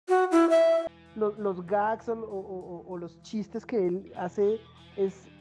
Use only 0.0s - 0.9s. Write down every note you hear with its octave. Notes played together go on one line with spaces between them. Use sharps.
F#4
E4
E5